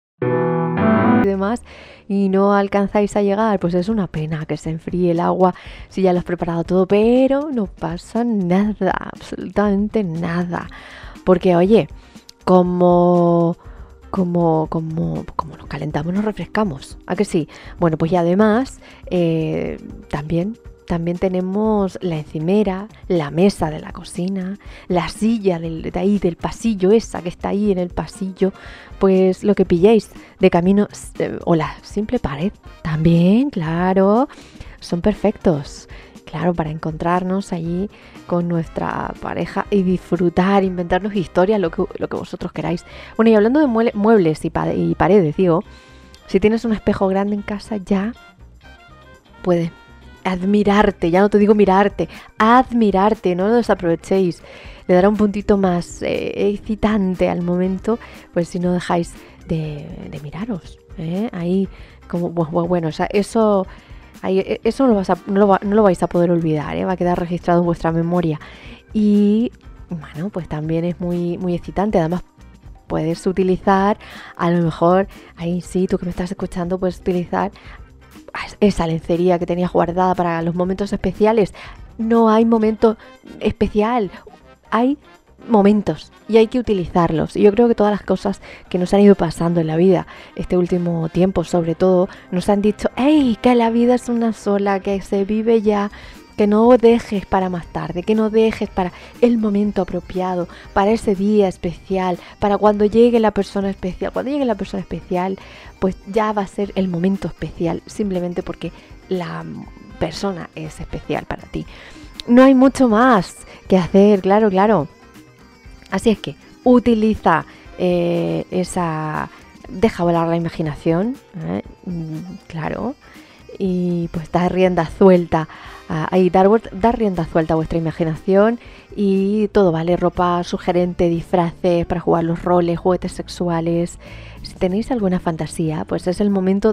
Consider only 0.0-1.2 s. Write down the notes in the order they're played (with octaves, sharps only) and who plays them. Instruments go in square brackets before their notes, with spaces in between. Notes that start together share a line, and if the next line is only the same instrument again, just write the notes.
[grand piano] B2 [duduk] E3
[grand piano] G2 [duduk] A3
[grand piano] A2
[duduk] B3